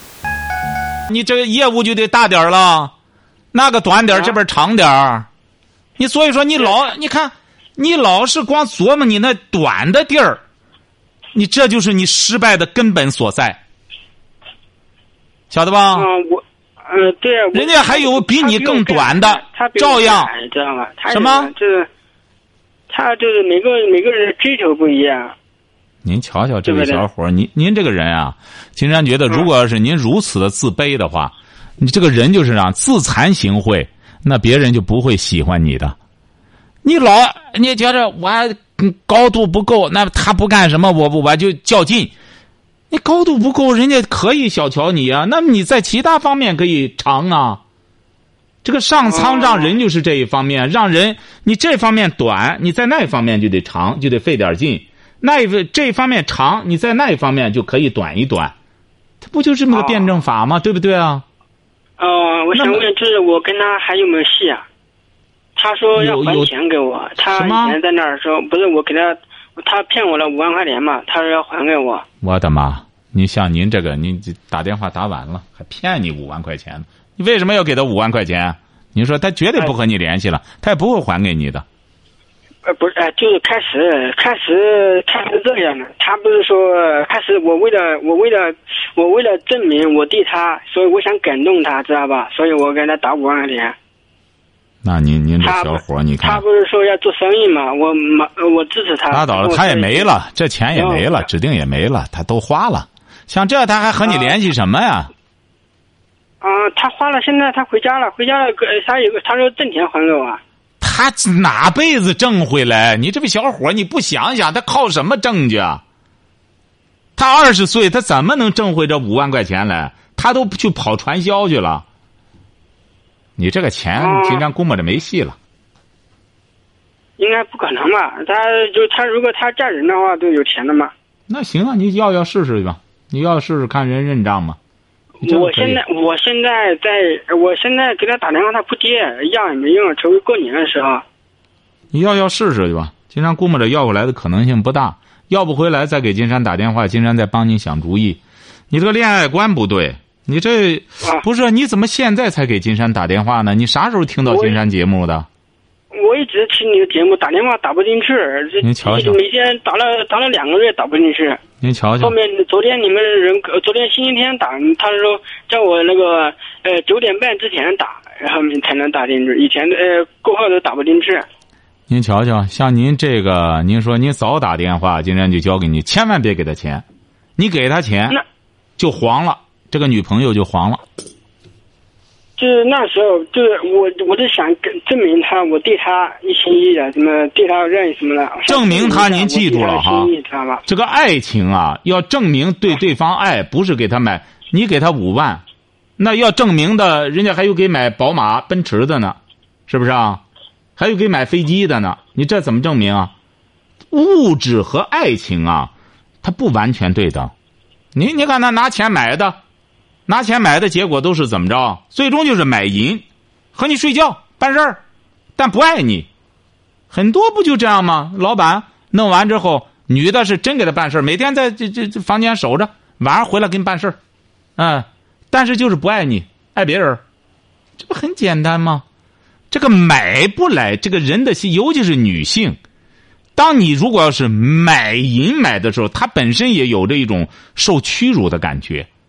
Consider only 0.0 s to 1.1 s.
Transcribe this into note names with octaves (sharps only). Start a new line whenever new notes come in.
D2 G#5
F#5
D2
F#5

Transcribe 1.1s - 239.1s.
你这个业务就得大点儿了，那个短点这边长点儿。你所以说你老你看，你老是光琢磨你那短的地儿，你这就是你失败的根本所在，晓得吧？嗯，我，嗯，对啊，人家还有比你更短的他照样矮知道吗？他什么就是，他就是每个每个人的追求不一样。您瞧瞧这位对不对小伙儿，您您这个人啊，金山觉得，如果要是您如此的自卑的话，你这个人就是让自惭形秽，那别人就不会喜欢你的。你老你觉着我嗯高度不够，那他不干什么，我不我就较劲。你高度不够，人家可以小瞧你啊。那么你在其他方面可以长啊。这个上苍让人就是这一方面，让人你这方面短，你在那方面就得长，就得费点劲。那一个这方面长，你在那一方面就可以短一短，它不就这么个辩证法吗？对不对啊？哦，我想问，就是我跟他还有没有戏啊？他说要还钱给我，他以前在那儿说不是我给他，他骗我了五万块钱嘛，他说要还给我。我的妈！你像您这个，您这打电话打晚了，还骗你五万块钱，你为什么要给他五万块钱？你说他绝对不和你联系了，他也不会还给你的。呃，不是，呃，就是开始，开始，开始这样的。他不是说开始，我为了，我为了，我为了证明我对他，所以我想感动他，知道吧？所以我给他打五万块钱。那您您这小伙，你看他不是说要做生意嘛？我我支持他。拉倒了，他也没了，这钱也没了，嗯指定也没了，他都花了。像这他还和你联系什么呀？啊、他花了，现在他回家了，回家了，呃他有个，他说挣钱还给我啊。他哪辈子挣回来？你这个小伙，你不想想，他靠什么挣去啊？他二十岁，他怎么能挣回这五万块钱来？他都去跑传销去了。你这个钱，哦金山估摸着没戏了。应该不可能吧？他就他如果他嫁人的话，都有钱的嘛。那行啊，你要要试试去吧。你要试试看人认账吗？我现在我现在在，我现在给他打电话，他不接，要也没用，除非过年的时候。你要要试试去吧。金山估摸着要回来的可能性不大，要不回来再给金山打电话，金山再帮你想主意。你这个恋爱观不对，你这啊不是你怎么现在才给金山打电话呢？你啥时候听到金山节目的？我一直听你的节目，打电话打不进去，这您瞧瞧每天打了打了两个月打不进去。您瞧瞧后，面昨天你们人，呃昨天星期天打，他说叫我那个呃九点半之前打，然后才能打进去，以前呃过后都打不进去。您瞧瞧，像您这个，您说您早打电话，今天就交给你，千万别给他钱，你给他钱那就黄了，这个女朋友就黄了。就是那时候，就是我，我就想跟证明他，我对他一心一意的，什么对他认什么的。证明他您记住了哈？这个爱情啊，要证明对对方爱，不是给他买，你给他五万，那要证明的，人家还有给买宝马、奔驰的呢，是不是啊？还有给买飞机的呢，你这怎么证明啊？物质和爱情啊，它不完全对等。你你看他拿钱买的，拿钱买的结果都是怎么着？最终就是买淫，和你睡觉办事儿，但不爱你。很多不就这样吗？老板弄完之后，女的是真给他办事儿每天在这这这房间守着，晚上回来给你办事儿，嗯，但是就是不爱你，爱别人，这不很简单吗？这个买不来，这个人的心，尤其是女性，当你如果要是买淫买的时候，她本身也有着一种受屈辱的感觉。